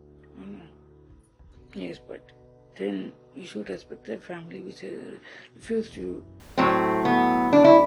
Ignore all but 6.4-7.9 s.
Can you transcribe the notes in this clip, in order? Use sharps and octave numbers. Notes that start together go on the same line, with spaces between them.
A2 F#3 A3 C4
B3
D4
E4